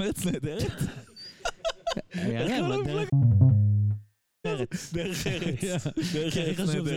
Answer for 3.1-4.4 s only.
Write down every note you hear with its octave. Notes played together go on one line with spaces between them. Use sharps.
C#3
A#2
G2
C3
G#2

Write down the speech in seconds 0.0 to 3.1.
ארץ נהדרת? להם, דרך?